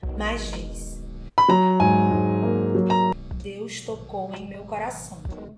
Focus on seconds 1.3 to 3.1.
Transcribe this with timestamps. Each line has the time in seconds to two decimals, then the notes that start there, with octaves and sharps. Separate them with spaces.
1.38 B5
1.48 F#3 A#5
1.80 G#2 G#5
2.11 G#2
2.43 A#3
2.75 F#3
2.90 A#5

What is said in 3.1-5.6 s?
Deus tocou em meu coração.